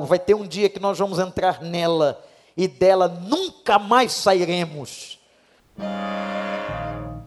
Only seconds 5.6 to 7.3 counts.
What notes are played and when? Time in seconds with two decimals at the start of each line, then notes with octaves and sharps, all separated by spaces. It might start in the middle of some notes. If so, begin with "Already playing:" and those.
5.78 G#2 C#3 G3 D5 D#5 F5
6.69 A#1 D#3